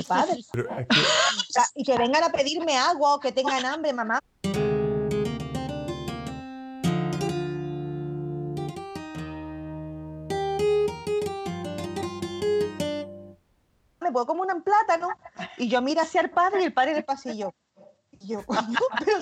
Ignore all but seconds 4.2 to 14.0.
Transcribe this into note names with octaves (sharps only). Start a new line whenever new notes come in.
G3
D2 C3 D#3 G#3
G#3
A#3
A#3
C4
D4
F4
A#3
C4
D2 D3 F3 D#4
F4
G4
F4
G4
F4
G4
D#4
D#2 D#3
G4
G#4
A#4
G#4
G#4
G4
G2 F3 F4
D4
F4
D#4
G4
F4
F4
G#4
D#4
D4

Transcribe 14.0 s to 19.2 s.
¿me puedo comer un plátano? Y yo miro hacia el padre y el padre en el pasillo. Y yo, pero